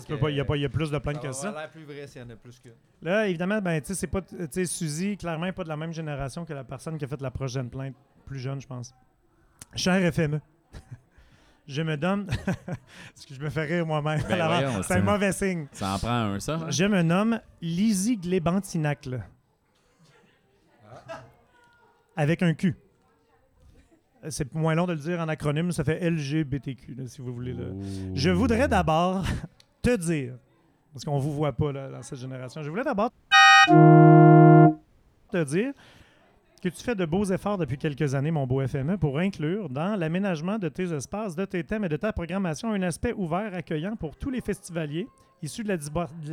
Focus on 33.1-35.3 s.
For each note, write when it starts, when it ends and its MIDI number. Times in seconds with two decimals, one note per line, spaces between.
33.32 33.63 79
33.32 33.63 87
33.32 33.63 90
33.32 33.63 94
33.69 34.65 51
33.69 34.65 65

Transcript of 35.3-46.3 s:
te dire que tu fais de beaux efforts depuis quelques années, mon beau FME, pour inclure dans l'aménagement de tes espaces, de tes thèmes et de ta programmation un aspect ouvert, accueillant pour tous les festivaliers issus de la, de